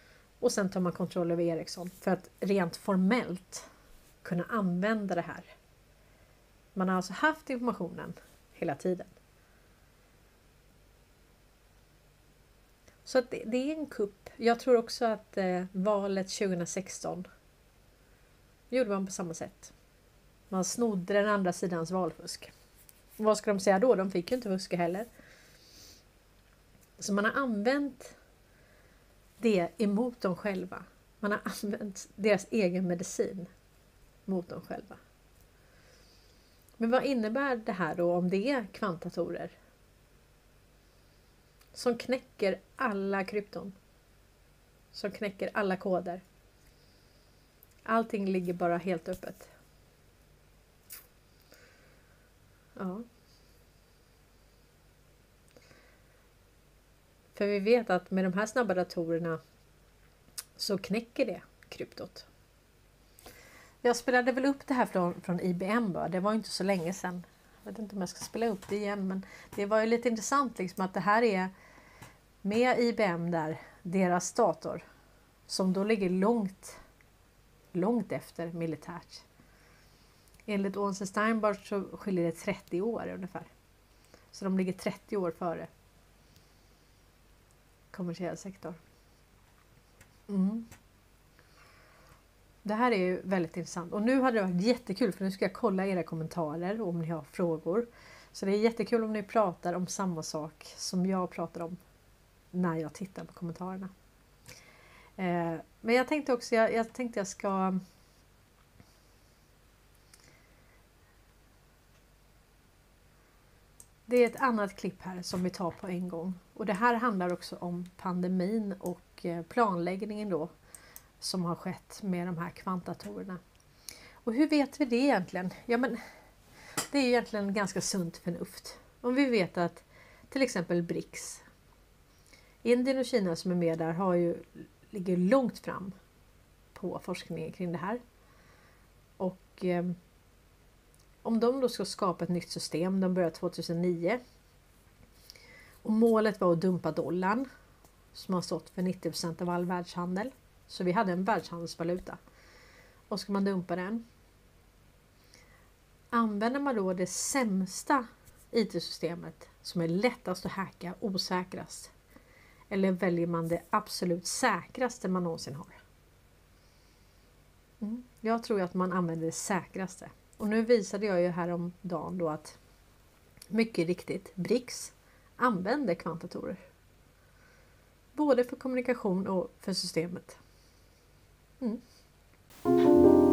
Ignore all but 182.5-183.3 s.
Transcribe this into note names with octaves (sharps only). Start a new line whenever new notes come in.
C3 F4 G#4
D4 F4
F2
D#4 G4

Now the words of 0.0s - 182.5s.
Och sen tar man kontroll över Ericsson för att rent formellt kunna använda det här. Man har alltså haft informationen hela tiden. Så det, det, är en kupp. Jag tror också att eh, valet 2016 gjorde man på samma sätt. Man snodde den andra sidans valfusk. Vad ska de säga då? De fick ju inte fuska heller. Så man har använt det emot dem själva. Man har använt deras egen medicin mot dem själva. Men vad innebär det här då om det är kvantatorer? Som knäcker alla krypton. Som knäcker alla koder. Allting ligger bara helt öppet. Ja. För vi vet att med de här snabba datorerna så knäcker det kryptot. Jag spelade väl upp det här från, från IBM bara. Det var inte så länge sedan. Jag vet inte om jag ska spela upp det igen men det var ju lite intressant liksom att det här är med IBM där, deras dator som då ligger långt, långt efter militärt. Enligt Åse Steinbart så skiljer det 30 år ungefär. Så de ligger 30 år före kommersiell sektor. Mm. Det här är ju väldigt intressant och nu hade det varit jättekul för nu ska jag kolla era kommentarer om ni har frågor. Så det är jättekul om ni pratar om samma sak som jag pratar om när jag tittar på kommentarerna. Eh, men jag tänkte också, jag, jag tänkte jag ska det är ett annat klipp här som vi tar på en gång. Och det här handlar också om pandemin och eh, planläggningen då som har skett med de här kvantdatorerna. Och hur vet vi det egentligen? Ja, men det är egentligen ganska sunt förnuft. Om vi vet att till exempel BRICS, Indien och Kina som är med där har ju, ligger långt fram på forskningen kring det här. Och eh, om de då ska skapa ett nytt system, de började 2009. Och målet var att dumpa dollarn som har stått för 90 av all världshandel. Så vi hade en världshandelsvaluta. Och ska man dumpa den. Använder man då det sämsta IT-systemet som är lättast att hacka, osäkrast? Eller väljer man det absolut säkraste man någonsin har? Mm. Jag tror att man använder det säkraste. Och nu visade jag ju häromdagen då att mycket riktigt BRICS använder kvantdatorer. Både för kommunikation och för systemet. Mm.